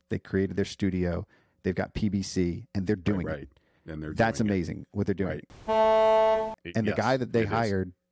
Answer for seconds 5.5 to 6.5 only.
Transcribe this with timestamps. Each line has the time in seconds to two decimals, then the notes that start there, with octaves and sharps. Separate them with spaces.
5.68 A3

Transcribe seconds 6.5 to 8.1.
It- And the yes, guy that they it is. hired